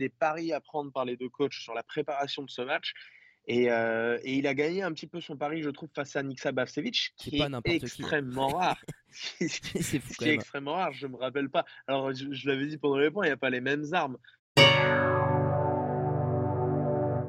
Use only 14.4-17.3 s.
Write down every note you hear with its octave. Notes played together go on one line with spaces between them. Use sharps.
G2 B2 D3 C#5 D5 A#5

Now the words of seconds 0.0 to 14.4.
des paris à prendre par les deux coachs sur la préparation de ce match. Et, euh, et, il a gagné un petit peu son pari, je trouve, face à Niksa Bavcevic, qui pas est extrêmement qui. rare. c'est fou qui est extrêmement rare, je me rappelle pas. Alors, je, je l'avais dit pendant les points, il n'y a pas les mêmes armes.